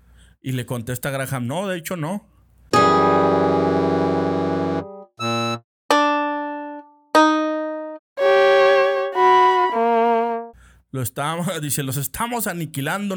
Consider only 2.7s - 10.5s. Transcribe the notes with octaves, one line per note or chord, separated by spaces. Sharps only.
F#2 E3 G3 G#4
A#2 E6
D4
D#4
G4 C#5
F#4 B5
A#3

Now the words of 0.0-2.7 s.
Y le contesta Graham: No, de hecho no.